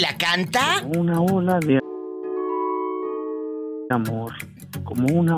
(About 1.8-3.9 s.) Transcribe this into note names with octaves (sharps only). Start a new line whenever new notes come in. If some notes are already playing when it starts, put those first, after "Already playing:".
Already playing: D#4 F#4 A4
D#4 F#4 A4
C#6
B5
C#6
D#4 A4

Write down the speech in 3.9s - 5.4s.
amor, como una